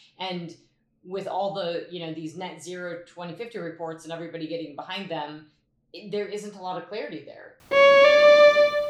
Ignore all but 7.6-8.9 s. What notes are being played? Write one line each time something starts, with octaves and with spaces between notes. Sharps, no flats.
C#5
D5